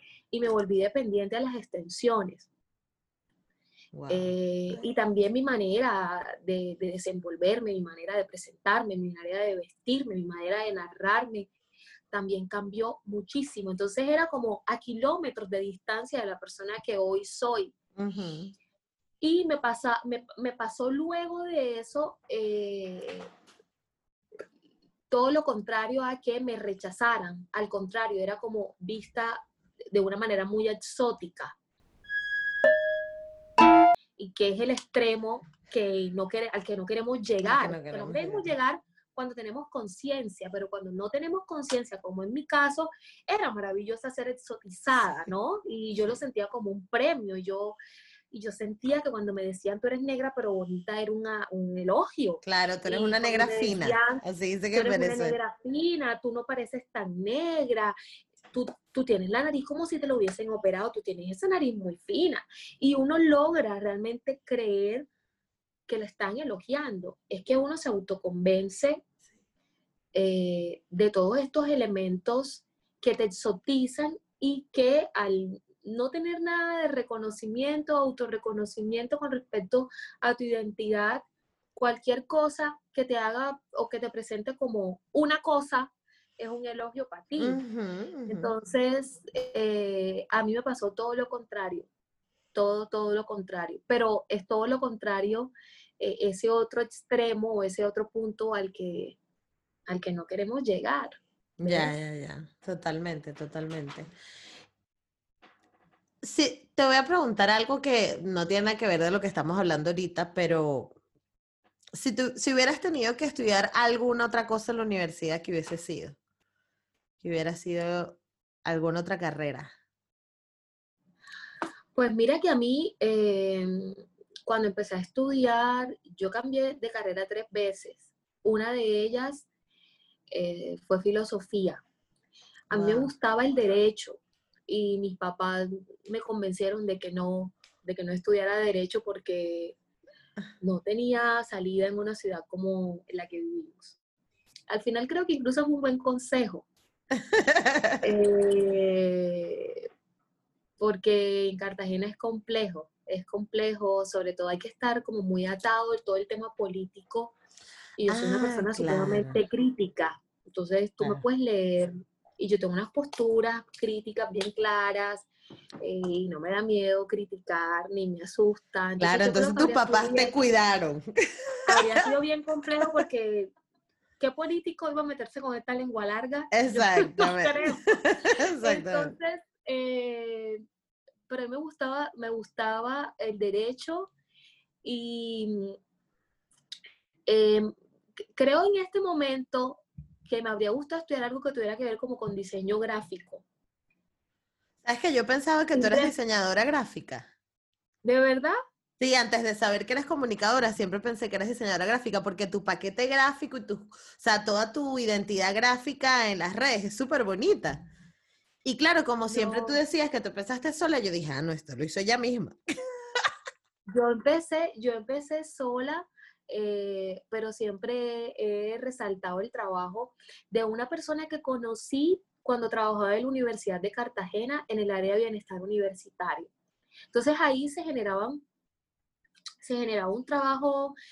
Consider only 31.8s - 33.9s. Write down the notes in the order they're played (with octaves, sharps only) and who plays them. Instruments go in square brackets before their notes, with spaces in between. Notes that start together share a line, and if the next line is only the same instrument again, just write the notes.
[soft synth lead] G#6
[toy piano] D#5
[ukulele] E4 A5 [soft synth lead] F5 [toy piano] B5